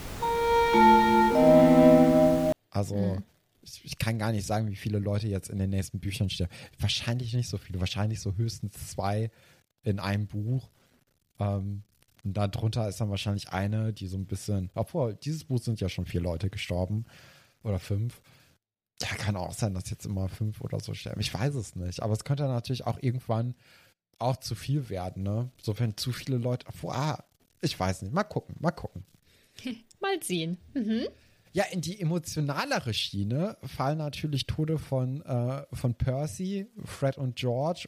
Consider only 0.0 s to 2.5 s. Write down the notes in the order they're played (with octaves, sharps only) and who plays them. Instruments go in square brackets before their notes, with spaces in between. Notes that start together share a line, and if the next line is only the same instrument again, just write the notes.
[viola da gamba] A#4 [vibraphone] A#5
[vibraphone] A3 F4 A5
[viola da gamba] E3 B3 C4 [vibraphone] D#5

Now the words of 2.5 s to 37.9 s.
Also, mhm. Ich, ich, kann gar nicht sagen, wie viele Leute jetzt in den nächsten Büchern sterben. Wahrscheinlich nicht so viele. Wahrscheinlich so höchstens zwei in einem Buch. Ähm, und darunter ist dann wahrscheinlich eine, die so ein bisschen, obwohl, dieses Buch sind ja schon vier Leute gestorben. Oder fünf. Ja, kann auch sein, dass jetzt immer fünf oder so sterben. Ich weiß es nicht. Aber es könnte natürlich auch irgendwann auch zu viel werden, ne? So wenn zu viele Leute. Ah, ich weiß nicht. Mal gucken, mal gucken. mal sehen. Mhm. Ja, in die emotionalere Schiene fallen natürlich Tode von, äh, von Percy, Fred und George